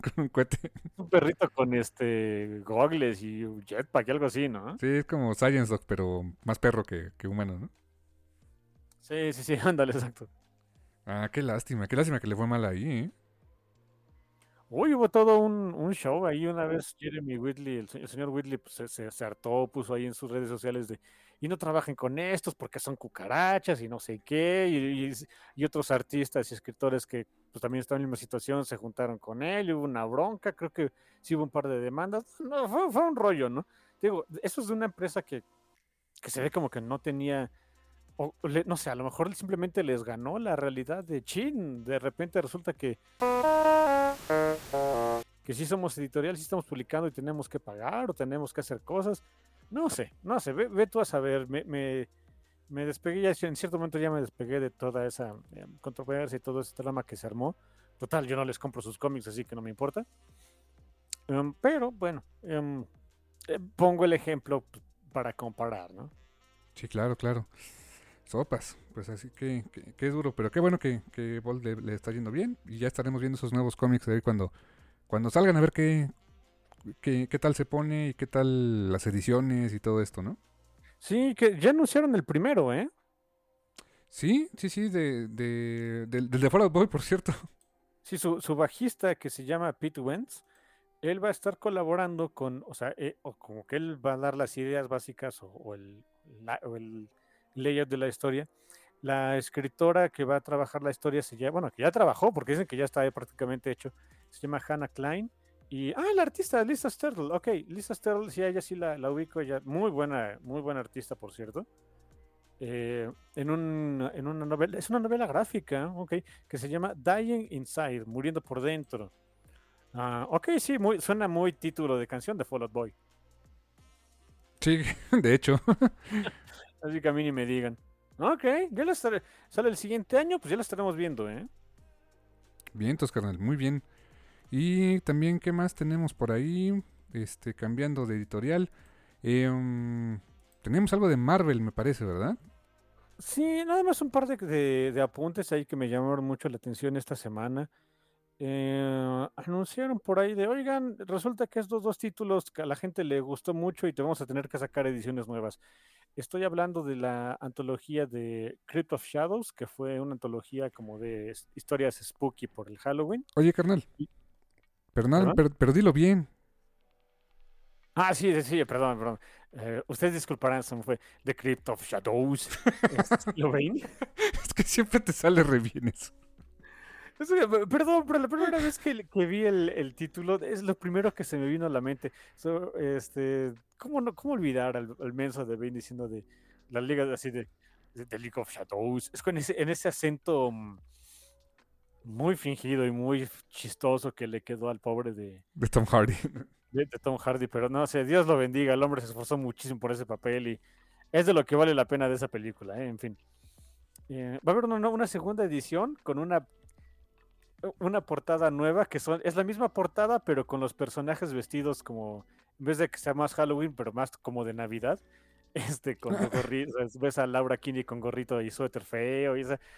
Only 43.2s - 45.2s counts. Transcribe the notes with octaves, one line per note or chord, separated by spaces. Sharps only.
B3
D#4
D#4
C#4
D#3
C#3
A#2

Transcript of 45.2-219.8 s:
que si somos editorial, si estamos publicando y tenemos que pagar o tenemos que hacer cosas. No sé, no sé, ve, tú a saber. Me, me, despegué ya, en cierto momento ya me despegué de toda esa eh, controversia y todo ese drama que se armó. Total, yo no les compro sus cómics, así que no me importa. Em, pero bueno, eh, pongo el ejemplo para comparar, ¿no? Sí, claro, claro. Sopas, pues así que, que, duro, pero qué bueno que, que le, está yendo bien y ya estaremos viendo esos nuevos cómics de ahí cuando cuando salgan a ver qué, qué, tal se pone y qué tal las ediciones y todo esto, ¿no? Sí, que ya anunciaron el primero, ¿eh? Sí, sí, sí, de, de, del, de Fallout Boy, por cierto. Sí, su, su, bajista que se llama Pete Wentz, él va a estar colaborando con, o sea, eh, o como que él va a dar las ideas básicas o, el, o el layout de la historia. La escritora que va a trabajar la historia se llama, bueno, que ya trabajó, porque dicen que ya está prácticamente hecho, se llama Hannah Klein. Y, ah, la artista, Lisa Sterl. Ok, Lisa Sterl, sí, ella sí la, la ubico, ella, muy buena, muy buena artista, por cierto. Eh, en, un, en una novela, es una novela gráfica, ok, que se llama Dying Inside, muriendo por dentro. Ah, ok, sí, muy, suena muy título de canción de Fall Out Boy. Sí, de hecho. Así que a mí ni me digan. Ok, ya la estaré, sale el siguiente año, pues ya la estaremos viendo, ¿eh? Vientos, carnal, muy bien. Y también, ¿qué más tenemos por ahí? Este, cambiando de editorial. Em, tenemos algo de Marvel, me parece, ¿verdad? Sí, nada más un par de, apuntes ahí que me llamaron mucho la atención esta semana. eh, anunciaron por ahí de, oigan, resulta que estos dos títulos que a la gente le gustó mucho y te vamos a tener que sacar ediciones nuevas. Estoy hablando de la antología de Crypt of Shadows, que fue una antología como de historias spooky por el Halloween. Oye, carnal. Perdón, ¿Perdón? pero, pero dilo bien. Ah, sí, sí, perdón, perdón. Eh, ustedes disculparán, se me fue The Crypt of Shadows. Este, ¿Lo ven? Es que siempre te sale re bien eso. Perdón, pero la primera vez que, que vi el, el título es lo primero que se me vino a la mente. So, este, ¿cómo, no, ¿Cómo olvidar al, al menso de Bane diciendo de la liga de- así de, de The League of Shadows? Es con ese, en ese acento mm, muy fingido y muy chistoso que le quedó al pobre de, De Tom Hardy. de, de Tom Hardy. Pero no sé, Dios lo bendiga. El hombre se esforzó muchísimo por ese papel y es de lo que vale la pena de esa película, ¿eh? en fin. Eh, va a haber una, una segunda edición con una una portada nueva que son es la misma portada pero con los personajes vestidos como en vez de que sea más Halloween pero más como de Navidad este con gorrito ves a Laura Kinney con gorrito y suéter feo y esa,